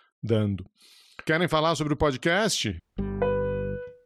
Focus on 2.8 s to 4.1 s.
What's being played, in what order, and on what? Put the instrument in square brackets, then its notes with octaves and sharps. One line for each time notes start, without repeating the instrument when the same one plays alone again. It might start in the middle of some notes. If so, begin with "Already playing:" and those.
[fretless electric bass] G1 G3
[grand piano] B4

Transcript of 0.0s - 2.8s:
dando. Querem falar sobre o podcast?